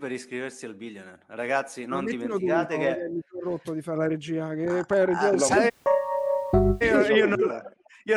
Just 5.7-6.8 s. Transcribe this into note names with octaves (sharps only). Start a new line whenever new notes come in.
C#5 D5 A#5
G1 G3 F#4 E5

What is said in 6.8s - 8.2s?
io, io, non, io,